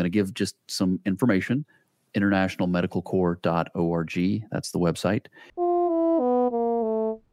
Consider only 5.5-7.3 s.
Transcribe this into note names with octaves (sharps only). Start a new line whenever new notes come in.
F4
E4
B3
A#3
A3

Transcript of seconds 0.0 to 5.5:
going to give just some information internationalmedicalcorps.org. That's the website,